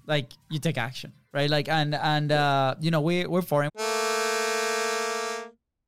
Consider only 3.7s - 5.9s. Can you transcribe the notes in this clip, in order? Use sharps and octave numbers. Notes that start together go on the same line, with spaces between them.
A3 A#3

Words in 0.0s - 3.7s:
Like you take action, right? Like and and uh, you know we we're foreign.